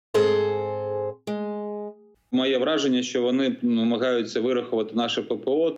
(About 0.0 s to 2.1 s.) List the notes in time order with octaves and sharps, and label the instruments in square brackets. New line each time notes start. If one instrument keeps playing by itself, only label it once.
[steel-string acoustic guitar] G#2 C4 G#4 A4 C5
G#3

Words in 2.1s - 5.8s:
моє враження, що вони намагаються вирахувати наше ППО.